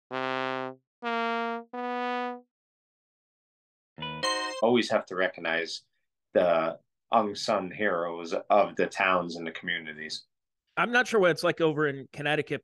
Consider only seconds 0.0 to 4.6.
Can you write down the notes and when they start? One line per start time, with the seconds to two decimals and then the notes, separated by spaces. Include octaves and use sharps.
0.12 C3
1.04 A#3
1.74 B3
3.98 D#2 B4
4.23 D#4 F#4 C5 C6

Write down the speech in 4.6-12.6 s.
always have to recognize the unsung heroes of the towns and the communities. I'm not sure what it's like over in Connecticut,